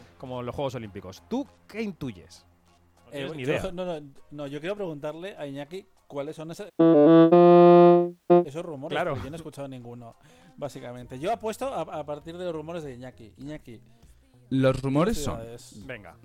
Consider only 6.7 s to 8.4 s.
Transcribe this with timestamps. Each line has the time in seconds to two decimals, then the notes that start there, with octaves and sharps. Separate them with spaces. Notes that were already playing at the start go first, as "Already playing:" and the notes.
6.79 E3
6.94 D3
7.06 E3
7.32 F3
8.30 F3